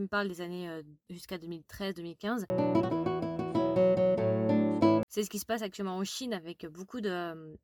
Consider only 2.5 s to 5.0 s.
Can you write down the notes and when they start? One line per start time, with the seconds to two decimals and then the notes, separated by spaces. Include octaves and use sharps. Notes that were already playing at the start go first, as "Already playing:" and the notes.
Already playing: E2 B2 F#3
2.58 D4
2.75 E4
2.83 F#4
2.90 E2 E3 E4
3.06 F#4
3.22 E4
3.39 F#4
3.54 E2 B2 F#3 E4
3.76 F#3
3.97 F#3
4.17 A2 F#3 A3
4.49 D4
4.81 A2 E3 E4